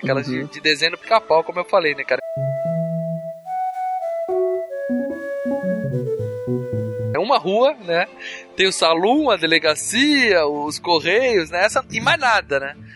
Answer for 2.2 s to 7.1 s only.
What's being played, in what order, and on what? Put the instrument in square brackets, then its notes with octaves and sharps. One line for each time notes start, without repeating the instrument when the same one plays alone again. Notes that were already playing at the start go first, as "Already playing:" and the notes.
Already playing: [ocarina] E5
[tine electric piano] C#3
E3
[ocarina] F#5
F#5
E5
[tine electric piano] F#4 [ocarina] E5 F#5
[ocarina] C#5
[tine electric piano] B3
C#4
[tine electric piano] E4 [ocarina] C#5
[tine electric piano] B3
C#4
F#3
A3
C#3
[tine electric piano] B2 [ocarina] B4
[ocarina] A4
[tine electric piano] A2 [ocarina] B4
[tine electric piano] B2
A2
A2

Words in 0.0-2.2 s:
Aquelas de, de desenho pica-pau, como eu falei, né, cara?